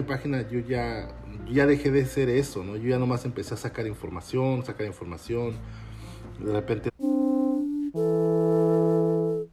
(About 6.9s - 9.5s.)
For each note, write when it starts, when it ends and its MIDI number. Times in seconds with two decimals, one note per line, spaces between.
7.01 7.61 60
7.01 7.88 62
7.96 9.44 52
7.96 9.41 69